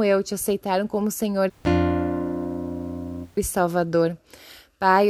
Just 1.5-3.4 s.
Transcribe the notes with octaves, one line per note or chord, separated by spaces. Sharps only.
F2 D4 F4